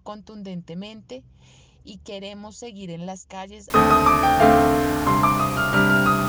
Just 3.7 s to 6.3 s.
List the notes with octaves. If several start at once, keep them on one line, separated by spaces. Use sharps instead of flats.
D#2 D3 A3 C4 D#6
D#6
D6
G5
D#2 D3 A3 C4 F5
C3 G3 D4 C6
D6
D#6
F6
C3 G3 D4 F6
F6
D#6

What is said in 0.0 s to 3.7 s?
contundentemente y queremos seguir en las calles